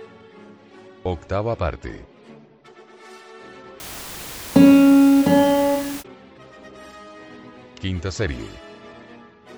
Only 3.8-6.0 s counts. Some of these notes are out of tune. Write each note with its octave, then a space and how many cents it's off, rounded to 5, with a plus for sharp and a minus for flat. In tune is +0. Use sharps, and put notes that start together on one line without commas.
C#4 +0
C#4 +35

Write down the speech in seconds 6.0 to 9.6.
Quinta serie.